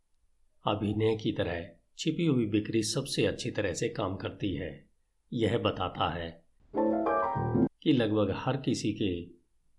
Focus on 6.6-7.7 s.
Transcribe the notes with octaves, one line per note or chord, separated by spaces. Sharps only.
A3 D4 E4 C5 C#5 A5
E4 B4 E5 F5
A#4 C#5 E5 G#5 D6 G6
G5 A#5 B5
D#1
C3 E3 A3 B3 C#4 F4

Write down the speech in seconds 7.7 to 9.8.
कि लगभग हर किसी के,